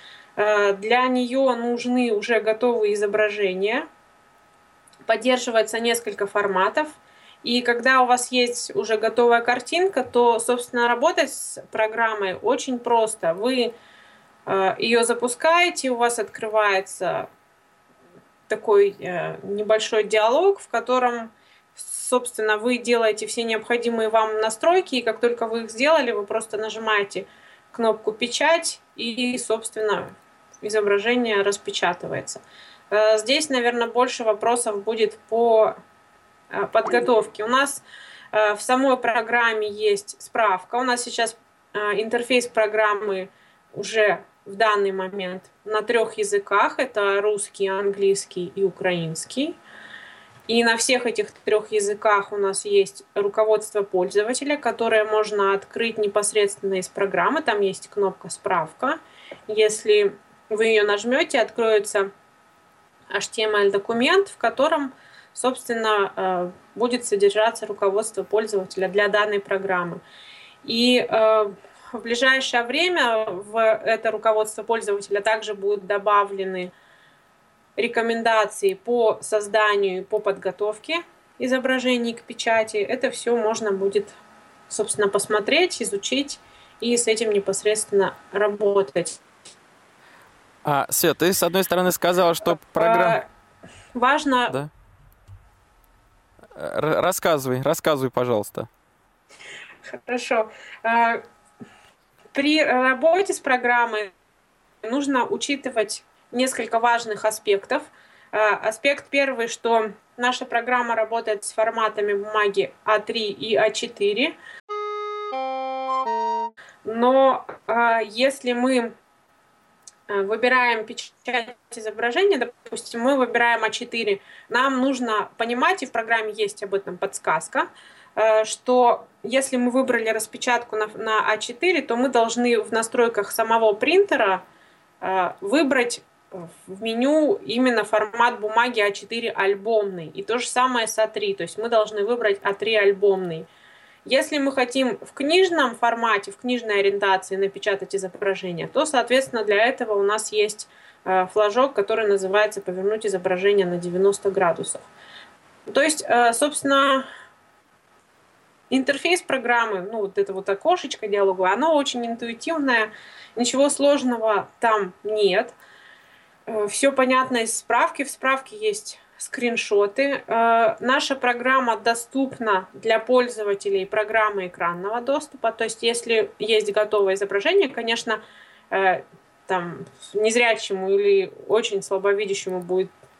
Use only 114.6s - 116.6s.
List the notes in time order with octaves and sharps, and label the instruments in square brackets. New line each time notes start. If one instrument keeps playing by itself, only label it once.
[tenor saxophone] G#4
C4
[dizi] C6
[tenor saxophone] A3 [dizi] A#5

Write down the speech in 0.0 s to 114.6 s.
Э, для нее нужны уже готовые изображения. Поддерживается несколько форматов– и когда у вас есть уже готовая картинка, то, собственно, работать с программой очень просто. Вы э, ее запускаете, у вас открывается такой э, небольшой диалог, в котором, собственно, вы делаете все необходимые вам настройки, и как только вы их сделали, вы просто нажимаете кнопку «Печать», и, собственно, изображение распечатывается. Э, здесь, наверное, больше вопросов будет по Э, подготовки. У нас в самой программе есть справка. У нас сейчас интерфейс программы уже в данный момент на трех языках. Это русский, английский и украинский. И на всех этих трех языках у нас есть руководство пользователя, которое можно открыть непосредственно из программы. Там есть кнопка «Справка». Если вы ее нажмете, откроется HTML-документ, в котором собственно, э, будет содержаться руководство пользователя для данной программы. И э, в ближайшее время в это руководство пользователя также будут добавлены рекомендации по созданию и по подготовке изображений к печати. Это все можно будет, собственно, посмотреть, изучить и с этим непосредственно работать. А, Свет, ты с одной стороны сказала, что программа... Важно да? Рассказывай, рассказывай, пожалуйста. Хорошо. При работе с программой нужно учитывать несколько важных аспектов. А, аспект первый, что наша программа работает с форматами бумаги А3 и А4,